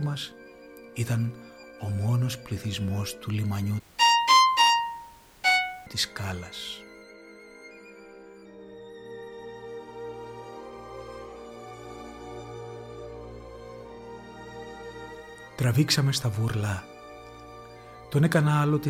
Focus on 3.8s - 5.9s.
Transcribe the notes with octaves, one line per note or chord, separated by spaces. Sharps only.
A#5
C6
A#5
F#5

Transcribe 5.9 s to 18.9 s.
της Κάλας. Τραβήξαμε στα βουρλά. Τον έκανα άλλοτε